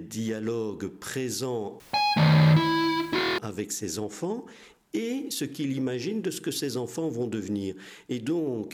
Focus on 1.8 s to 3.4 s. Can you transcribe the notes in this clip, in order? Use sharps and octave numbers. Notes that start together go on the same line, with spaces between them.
G#5
D#3 A3
E4
E4 F#4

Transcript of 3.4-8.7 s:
avec ses enfants et ce qu'il imagine de ce que ses enfants vont devenir. Et donc,